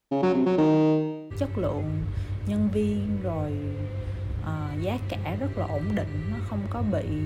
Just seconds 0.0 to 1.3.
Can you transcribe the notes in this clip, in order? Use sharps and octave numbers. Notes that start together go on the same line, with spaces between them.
C#3
F#3
C3
F#3
D#3